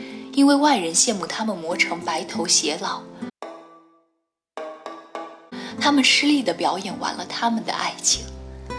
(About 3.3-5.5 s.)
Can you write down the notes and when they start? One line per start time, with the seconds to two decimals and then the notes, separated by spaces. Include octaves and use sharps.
3.42 E3
4.57 D#3
4.86 E3
5.15 E3